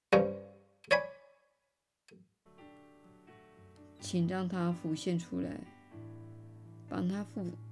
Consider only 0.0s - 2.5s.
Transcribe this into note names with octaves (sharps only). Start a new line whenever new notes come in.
G2 F3 G3 C#4
C#5 D5 G#5 B5